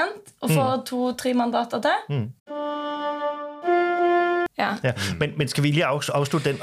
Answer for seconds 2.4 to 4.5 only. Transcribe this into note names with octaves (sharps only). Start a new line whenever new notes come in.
D4
F4
F4